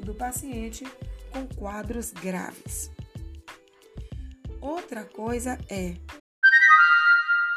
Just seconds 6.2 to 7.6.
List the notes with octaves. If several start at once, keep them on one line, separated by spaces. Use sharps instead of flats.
G6
A#6
B6
D#6
F6